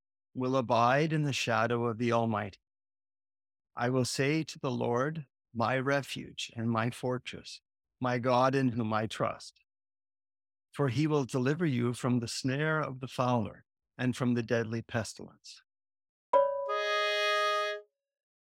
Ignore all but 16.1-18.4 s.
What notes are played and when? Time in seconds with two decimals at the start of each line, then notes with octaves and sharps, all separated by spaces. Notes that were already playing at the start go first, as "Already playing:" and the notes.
16.33 C#5 D5 B5
16.68 G#4 D#5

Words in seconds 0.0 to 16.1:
will abide in the shadow of the Almighty. I will say to the Lord, my refuge and my fortress, my God in whom I trust. For he will deliver you from the snare of the fowler and from the deadly pestilence.